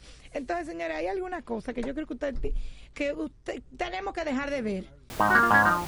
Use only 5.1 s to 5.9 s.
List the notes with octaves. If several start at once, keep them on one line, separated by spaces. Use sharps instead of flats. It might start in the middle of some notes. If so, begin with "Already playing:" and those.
G#2 D#4
F#4
A#3
F4
G#2 C#4
F3 D#4